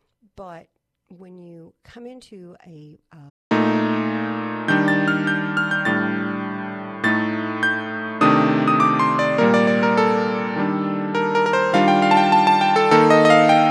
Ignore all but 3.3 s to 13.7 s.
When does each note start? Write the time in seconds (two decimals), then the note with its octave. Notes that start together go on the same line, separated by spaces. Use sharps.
3.51 A#2 A3 D#4
4.68 D#3 G3 D4 G6
4.88 A6
5.08 F6
5.27 G6
5.57 F6
5.71 G6
5.85 A2 G3 D4 A6
7.03 A2 A3 D#4 A6
7.63 G6
8.21 C3 D#3 A3 D4 D#6
8.68 D#6
8.80 D6
8.99 C6
9.19 D5
9.38 A#2 G3 A#3 A#4
9.54 D5
9.67 D5
9.83 A#4
9.97 A4
10.56 D#3 G3 D4
11.15 A#4
11.35 A#4
11.46 A#4
11.53 C5
11.73 D#3 G3 D4 F4 F5
11.88 G5
12.02 F5
12.11 A5
12.17 G5
12.32 A5
12.47 A5
12.61 G5
12.76 A4
12.91 D#3 A#3 D#4 A4
13.10 D#5
13.25 D#5
13.30 F5
13.49 G5